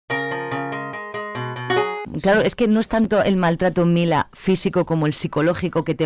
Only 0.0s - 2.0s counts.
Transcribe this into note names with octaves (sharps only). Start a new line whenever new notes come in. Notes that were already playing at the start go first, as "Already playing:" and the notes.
C#3 A#4
F3
C#3
G#3
G#3
G#3
B2
B2
F#4
F#3 G#4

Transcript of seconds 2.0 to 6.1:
Claro, es que no es tanto el maltrato, Mila, físico como el psicológico que te